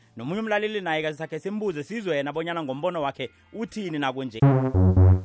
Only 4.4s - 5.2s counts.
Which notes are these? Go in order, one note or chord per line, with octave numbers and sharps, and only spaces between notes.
C#3
C3
F#2
F#2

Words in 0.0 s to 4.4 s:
nomunye umlaleli naye sakhe simbuze sizwe yena bonyana ngombono wakhe uthini nakunje.